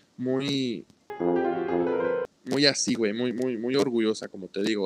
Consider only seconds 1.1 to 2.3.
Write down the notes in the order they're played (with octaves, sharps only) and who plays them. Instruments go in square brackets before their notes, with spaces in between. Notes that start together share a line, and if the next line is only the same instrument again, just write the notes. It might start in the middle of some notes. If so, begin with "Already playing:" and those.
Already playing: [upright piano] G#4
[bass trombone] F2 [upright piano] G#4
[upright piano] G4
F4
F#4
[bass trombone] F2 [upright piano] G#4
[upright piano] A4
B4
A#4
C5
B4